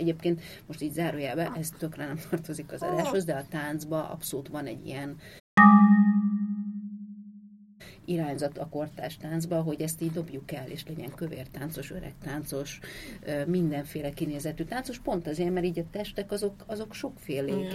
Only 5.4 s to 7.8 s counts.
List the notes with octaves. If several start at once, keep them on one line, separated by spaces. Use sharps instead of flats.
G3 G#3 G#5 D6 D#6 A#6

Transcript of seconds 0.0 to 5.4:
Egyébként most így zárójelben, ez tökre nem tartozik az adáshoz, de a táncba abszolút van egy ilyen